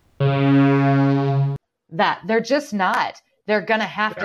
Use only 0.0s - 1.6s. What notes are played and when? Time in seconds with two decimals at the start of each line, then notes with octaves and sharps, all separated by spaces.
0.20 C#3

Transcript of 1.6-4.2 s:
that. They're just not. They're going to have yeah.